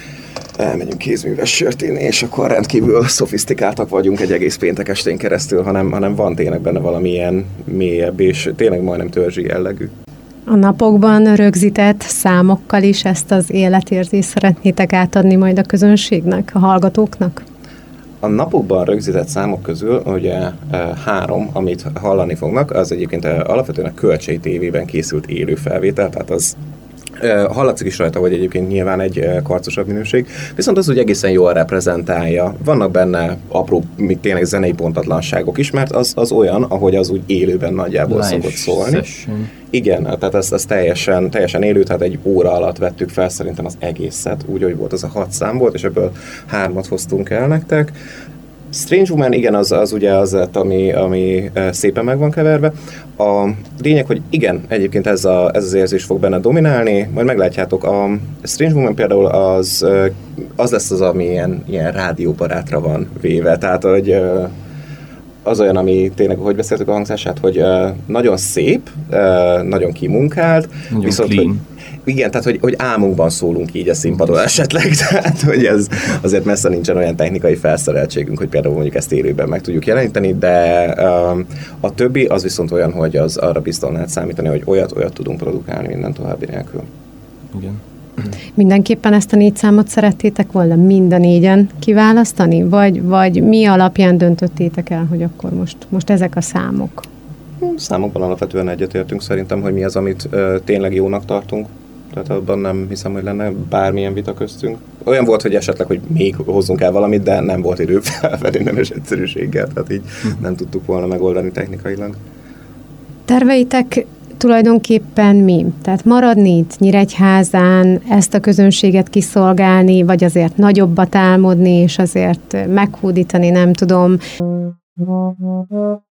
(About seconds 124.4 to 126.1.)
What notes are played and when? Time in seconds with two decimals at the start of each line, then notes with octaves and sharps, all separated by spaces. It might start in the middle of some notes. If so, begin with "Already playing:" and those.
Already playing: F3
124.97 F3
125.05 F#3
125.38 F#3
125.70 G#3